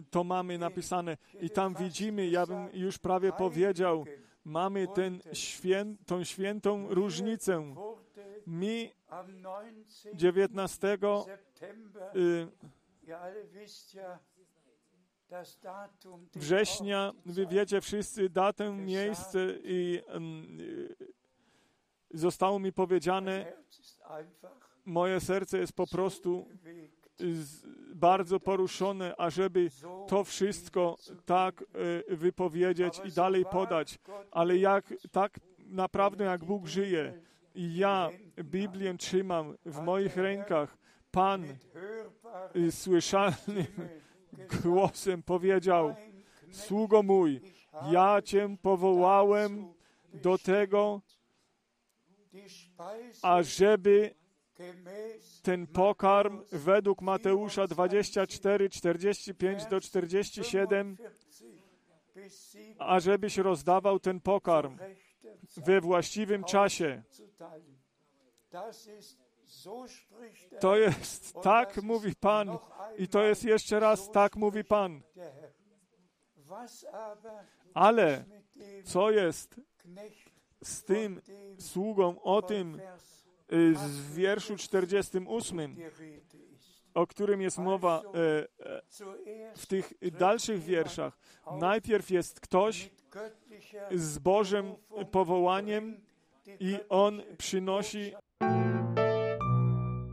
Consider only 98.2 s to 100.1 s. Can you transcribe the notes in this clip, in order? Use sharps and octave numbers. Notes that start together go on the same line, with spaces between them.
A#2 F3 A3 F#4 G5
A4 D5 E5
B1 B2 D6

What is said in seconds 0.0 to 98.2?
to mamy napisane. I tam widzimy, ja bym już prawie powiedział, mamy ten świę, tą świętą różnicę. Mi 19 y, września, wy wiecie wszyscy datę, miejsce i y, zostało mi powiedziane, moje serce jest po prostu bardzo poruszone, ażeby to wszystko tak e, wypowiedzieć i dalej podać. Ale jak tak naprawdę, jak Bóg żyje i ja Biblię trzymam w moich rękach, Pan słyszalnym głosem powiedział, sługo mój, ja Cię powołałem do tego, ażeby ten pokarm według Mateusza 24, 45 do 47, ażebyś rozdawał ten pokarm we właściwym czasie. To jest tak, mówi Pan, i to jest jeszcze raz tak, mówi Pan. Ale co jest z tym sługą o tym y, w wierszu 48, o którym jest mowa e, e, w tych dalszych wierszach? Najpierw jest ktoś z Bożym powołaniem, i on przynosi